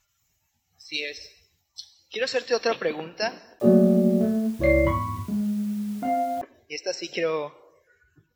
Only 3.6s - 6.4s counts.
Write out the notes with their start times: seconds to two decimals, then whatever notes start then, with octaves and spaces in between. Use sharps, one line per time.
3.61 F#3 A3 A#3 F#4 G#4 D5
4.20 A3
4.59 C#2 E4 C#5 D5 C7
4.85 E2 G#2 B5 C#6
5.28 G#3
6.02 C4 F5